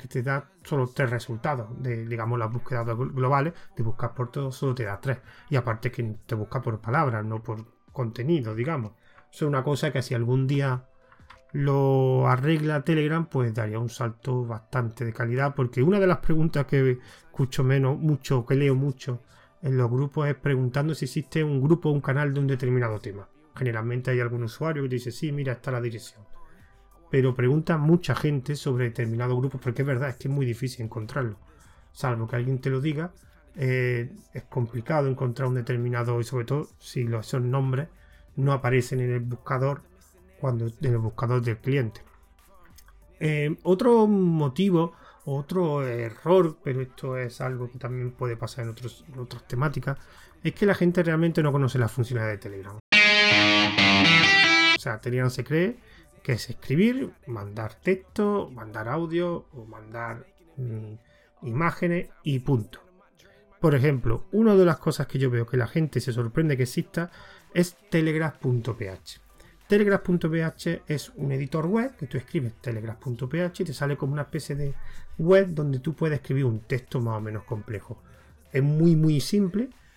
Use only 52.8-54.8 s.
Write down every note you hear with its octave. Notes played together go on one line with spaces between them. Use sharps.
G#3
G#2
G2
E3
G4
E4